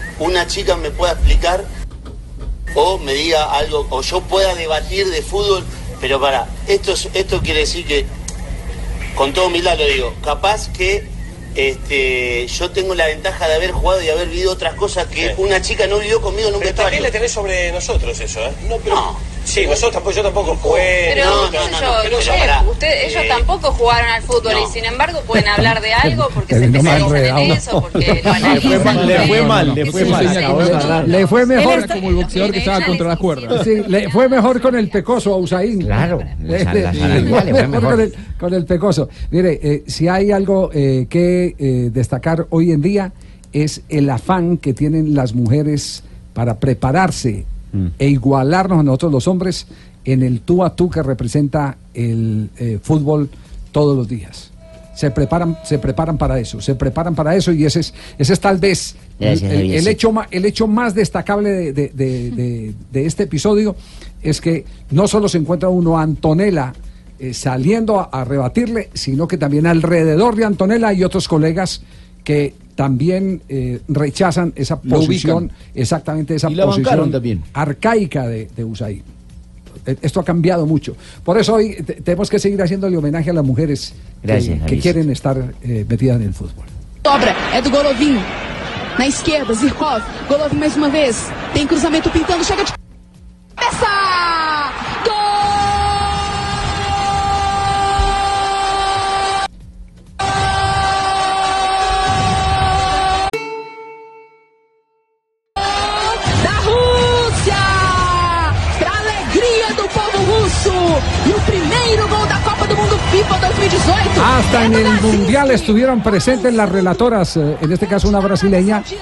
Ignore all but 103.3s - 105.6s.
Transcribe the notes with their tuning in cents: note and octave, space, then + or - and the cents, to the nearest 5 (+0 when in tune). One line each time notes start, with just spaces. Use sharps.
A4 +25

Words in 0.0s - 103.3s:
una chica me pueda explicar o me diga algo, o yo pueda debatir de fútbol, pero para, esto, es- esto quiere decir que, con toda humildad lo digo, capaz que este, yo tengo la ventaja de haber jugado y haber vivido otras cosas que una chica no vivió conmigo un Pero también le tenés sobre nosotros eso, ¿eh? No, pero... Sí, nosotros tampoco, yo tampoco jugué. Pero, no, no, no, yo, pero ellos Eh, tampoco jugaron al fútbol y sin embargo pueden hablar de algo porque se especializan en eso, porque lo analizan. Le fue mal, le fue mal. le- fue mejor. Como el boxeador que estaba contra las cuerdas. Sí, le fue mejor con el pecoso a Usain. Claro, Le, la le- zarandía le le fue fue mejor mejor. con el, con el pecoso. Mire, eh, si hay algo eh, que eh, destacar hoy en día es el afán que tienen las mujeres para prepararse e igualarnos a nosotros los hombres en el tú a tú que representa el eh, fútbol todos los días. Se preparan, se preparan para eso, se preparan para eso y ese es, ese es tal vez el, Gracias, el- el Javiercito. hecho, el hecho más destacable de, de- de- de- de este episodio es que no solo se encuentra uno a Antonella eh, saliendo a, a rebatirle, sino que también alrededor de Antonella hay otros colegas que también eh, rechazan esa Lo posición, ubican. exactamente esa Y la bancaron posición también. arcaica de, de USAID. Eh, Esto ha cambiado mucho. Por eso hoy te- tenemos que seguir haciéndole homenaje a las mujeres que- Gracias, que, quieren estar eh, metidas en el fútbol. Sobra é do Golovin. Na esquerda, Zirkov. Golovin mais uma vez. Tem cruzamento pintando, chega de cabeça!